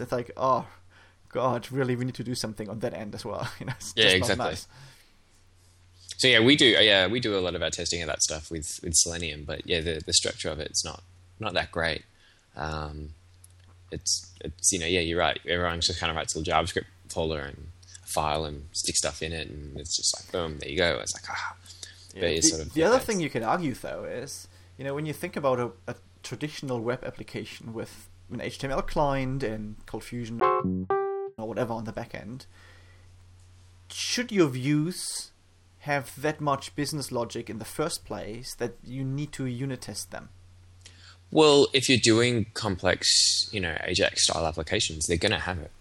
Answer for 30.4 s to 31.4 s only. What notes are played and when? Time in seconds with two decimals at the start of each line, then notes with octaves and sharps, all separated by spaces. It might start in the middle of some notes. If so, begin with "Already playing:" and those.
30.41 F#4 G#4 C5 C6 C#6 E6
30.64 F#2
30.90 G4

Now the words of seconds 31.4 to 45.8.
or whatever on the back end, should your views have that much business logic in the first place that you need to unit test them? Well, if you're doing complex, you know, Ajax style applications, they're going to have it.